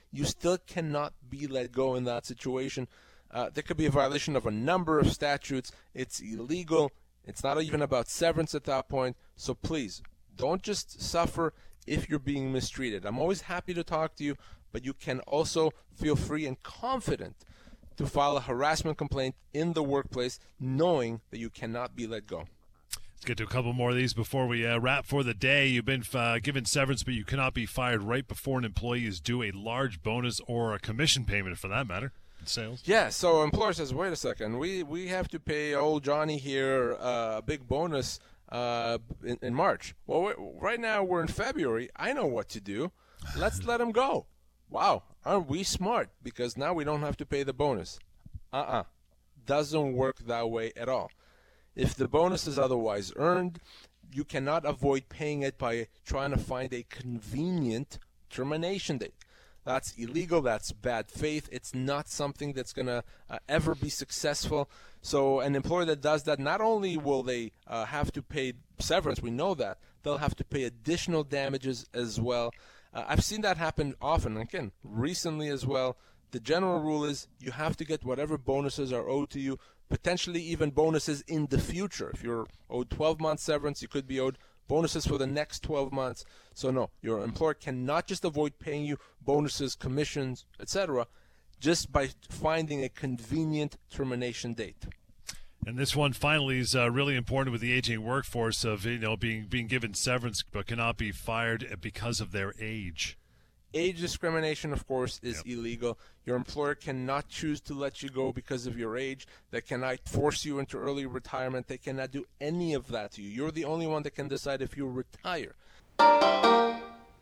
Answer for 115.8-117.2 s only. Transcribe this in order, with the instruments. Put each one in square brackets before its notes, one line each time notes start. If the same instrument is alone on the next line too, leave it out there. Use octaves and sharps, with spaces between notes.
[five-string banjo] D4 A#4 D5
G3 C5 E5
A#3 G4 A#4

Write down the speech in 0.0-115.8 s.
you still cannot be let go in that situation. Uh, there could be a violation of a number of statutes. It's illegal. It's not even about severance at that point. So please, don't just suffer if you're being mistreated. I'm always happy to talk to you, but you can also feel free and confident to file a harassment complaint in the workplace knowing that you cannot be let go. Let's get to a couple more of these before we uh, wrap for the day. You've been uh, given severance, but you cannot be fired right before an employee is due a large bonus or a commission payment, for that matter. Sales. Yeah, so employer says, "Wait a second, we we have to pay old Johnny here uh, a big bonus uh, in, in March. Well, right now we're in February. I know what to do. Let's let him go." Wow, aren't we smart? Because now we don't have to pay the bonus. Uh uh-uh. uh. Doesn't work that way at all. If the bonus is otherwise earned, you cannot avoid paying it by trying to find a convenient termination date. That's illegal. That's bad faith. It's not something that's going to uh, ever be successful. So, an employer that does that, not only will they uh, have to pay severance, we know that, they'll have to pay additional damages as well. Uh, I've seen that happen often. Again, recently as well. The general rule is you have to get whatever bonuses are owed to you, potentially even bonuses in the future. If you're owed 12 months severance, you could be owed bonuses for the next 12 months. So no, your employer cannot just avoid paying you bonuses, commissions, etc., just by finding a convenient termination date. And this one finally is uh, really important with the aging workforce of you know being being given severance but cannot be fired because of their age. Age discrimination, of course, is yep. illegal. Your employer cannot choose to let you go because of your age. They cannot force you into early retirement. They cannot do any of that to you. You're the only one that can decide if you retire.